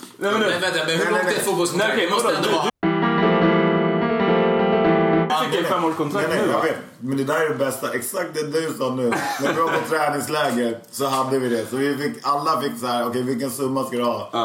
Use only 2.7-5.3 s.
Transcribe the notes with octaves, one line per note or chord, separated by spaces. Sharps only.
E3 G3
G3 A#3
G3
F3 A3
E3 G3
A#3
A3
G3
F3 A3
G3
A3
E3 G3
E3